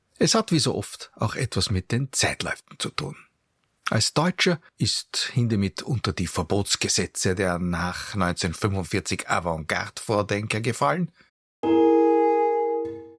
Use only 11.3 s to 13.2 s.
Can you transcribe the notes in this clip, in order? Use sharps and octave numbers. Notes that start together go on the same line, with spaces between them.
E4 G#4 A#4